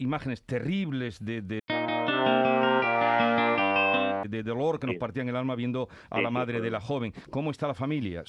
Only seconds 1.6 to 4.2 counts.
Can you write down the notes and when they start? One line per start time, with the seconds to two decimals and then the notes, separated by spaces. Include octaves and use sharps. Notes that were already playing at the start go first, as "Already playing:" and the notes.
1.70 A#2 D#4
1.88 D#4
2.08 C3 D4
2.26 A#3
2.45 A#3
2.63 A#4
2.82 A#2 G4
3.01 D4
3.20 A#3
3.38 D4
3.57 G2 G4
3.76 C5
3.94 C4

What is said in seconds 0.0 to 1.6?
imágenes terribles de,